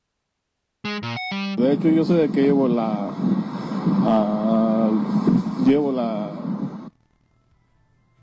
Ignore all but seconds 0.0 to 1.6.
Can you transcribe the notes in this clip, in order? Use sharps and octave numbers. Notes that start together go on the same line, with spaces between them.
G#3
A#2
F#5
G3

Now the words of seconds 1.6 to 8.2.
de hecho yo soy el que llevo la... ah, llevo la...